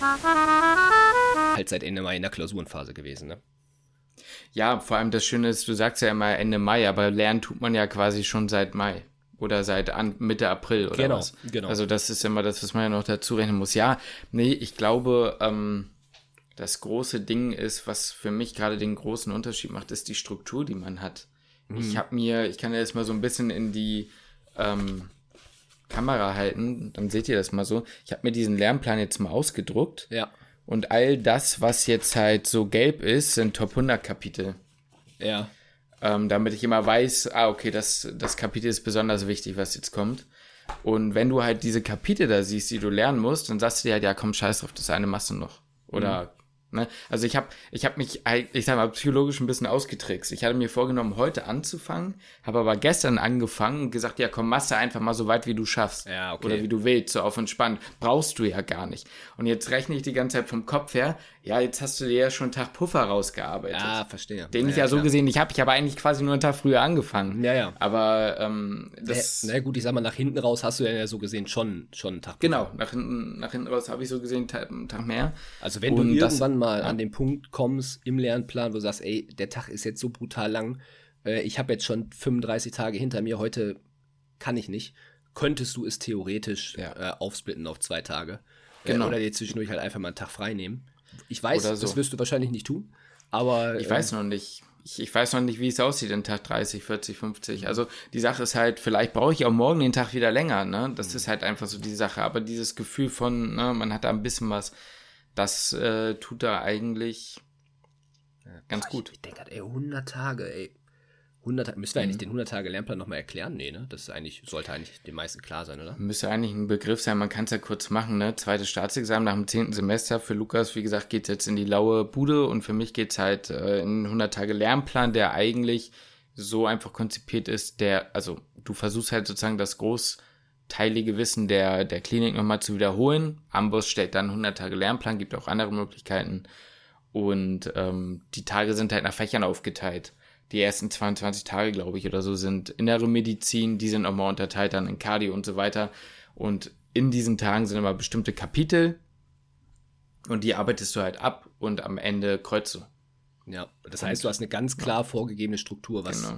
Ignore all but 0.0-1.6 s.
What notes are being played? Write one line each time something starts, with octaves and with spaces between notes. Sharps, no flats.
C#4
E4
D#4
D#4
E4
F#4
A4
B4
D#4